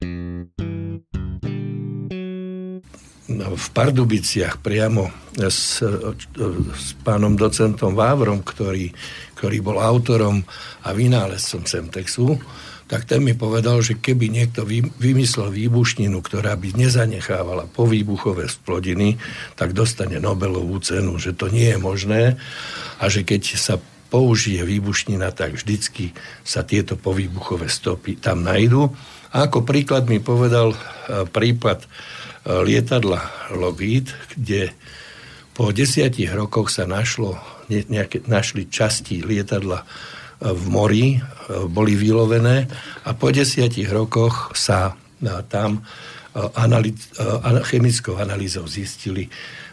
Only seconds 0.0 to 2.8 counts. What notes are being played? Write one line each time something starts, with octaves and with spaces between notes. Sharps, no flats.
F2
G2 E3
C#2 F#2
A#2 D3 F#3 G3
F#3